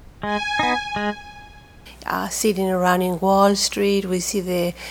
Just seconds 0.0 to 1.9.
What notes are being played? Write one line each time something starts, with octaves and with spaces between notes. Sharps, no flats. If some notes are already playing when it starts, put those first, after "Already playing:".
G#3 G#5
B3 D#4
G#3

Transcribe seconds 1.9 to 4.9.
uh, sitting around in Wall Street. We see the